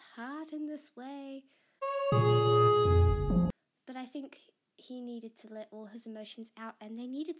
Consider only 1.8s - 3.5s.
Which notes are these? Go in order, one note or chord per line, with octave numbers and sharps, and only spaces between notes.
C#5
A#2 G#4
F2
F#1
F3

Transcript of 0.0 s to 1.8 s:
heart in this way.